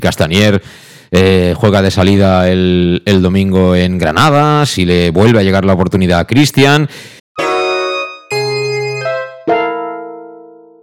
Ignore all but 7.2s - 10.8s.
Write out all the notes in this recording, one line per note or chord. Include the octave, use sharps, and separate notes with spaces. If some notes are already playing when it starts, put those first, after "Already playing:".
D#4 E4 F#4 A#4 C#5 D#6
C3 G#4 C7 D#7
C5 E5
E4 A4 A#4 F5